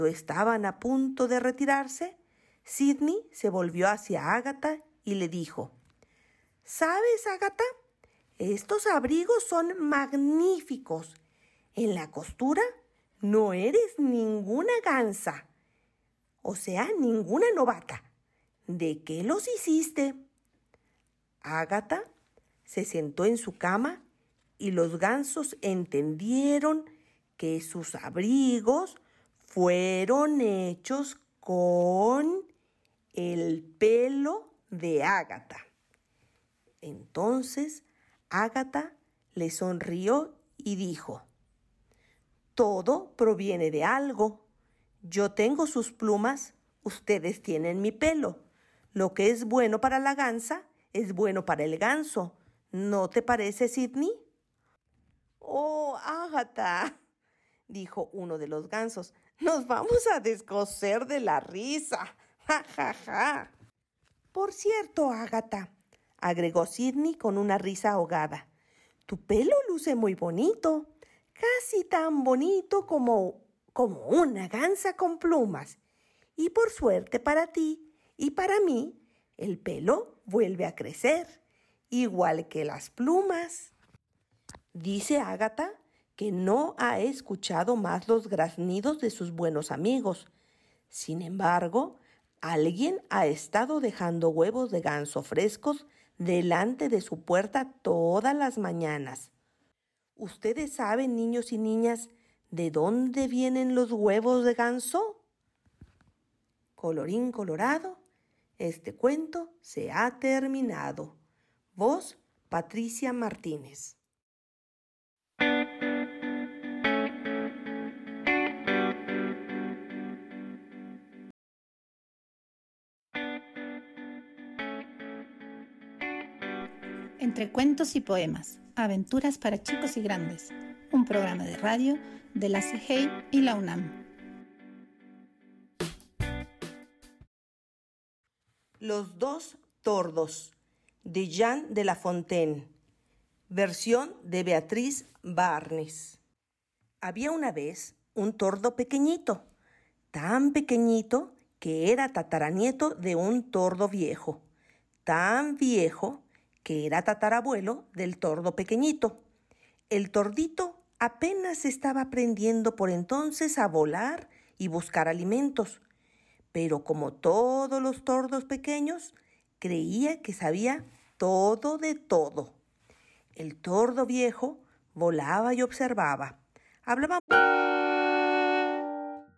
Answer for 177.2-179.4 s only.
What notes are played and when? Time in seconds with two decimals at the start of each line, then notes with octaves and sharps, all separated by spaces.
177.31 D4 F#4 A#4 G5 F6 F#6